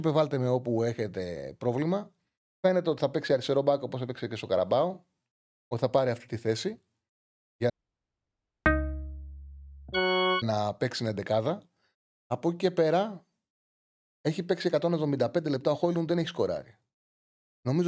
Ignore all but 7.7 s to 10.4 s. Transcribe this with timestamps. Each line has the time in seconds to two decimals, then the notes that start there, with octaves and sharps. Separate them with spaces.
8.66 C#2 D#4
9.94 F#3 C#6 F#6